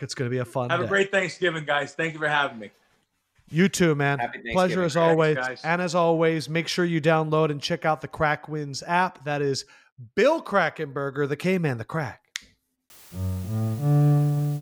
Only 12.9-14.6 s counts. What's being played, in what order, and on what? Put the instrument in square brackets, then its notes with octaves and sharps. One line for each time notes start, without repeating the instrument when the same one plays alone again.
[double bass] F#2
A2
D3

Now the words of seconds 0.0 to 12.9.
It's going to be a fun Have day. a great Thanksgiving, guys. Thank you for having me. You too, man. Happy Pleasure as always. guys. And as always, make sure you download and check out the Crack Wins app. That is Bill Krackomberger, the K Man, the Crack.